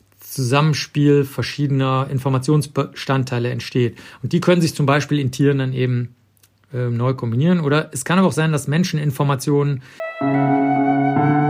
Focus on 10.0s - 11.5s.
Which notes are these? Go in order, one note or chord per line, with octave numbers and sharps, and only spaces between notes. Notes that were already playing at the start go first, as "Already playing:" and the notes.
Already playing: E5
C#3
F#5
C#3
C#3
D3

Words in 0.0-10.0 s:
Zusammenspiel verschiedener Informationsbestandteile entsteht. Und die können sich zum Beispiel in Tieren dann eben äh, neu kombinieren. Oder es kann aber auch sein, dass Menscheninformationen